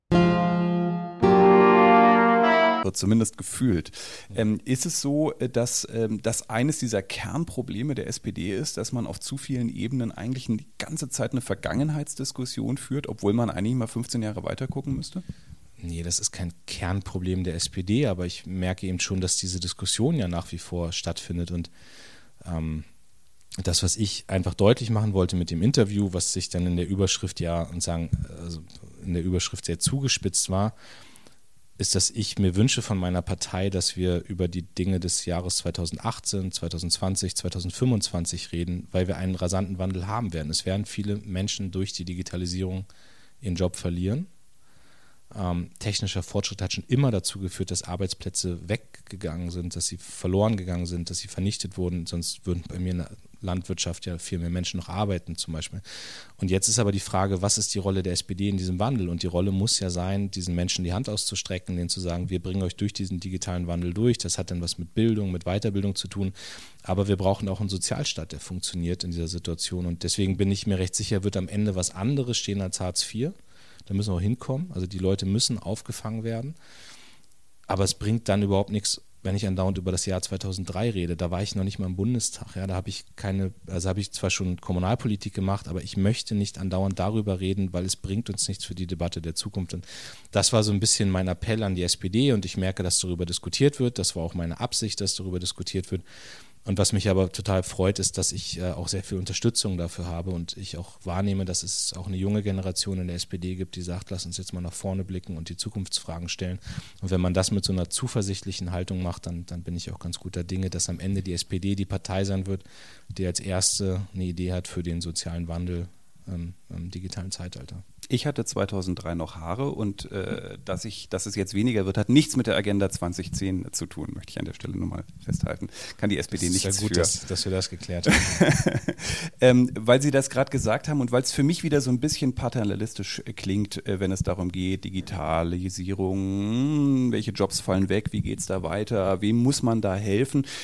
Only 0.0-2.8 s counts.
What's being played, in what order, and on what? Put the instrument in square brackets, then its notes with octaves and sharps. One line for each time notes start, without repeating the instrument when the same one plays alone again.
[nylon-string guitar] F3 G#3 F4
[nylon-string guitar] F#3 G4 [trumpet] A#3 [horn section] D4 F4
[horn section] F#3 E4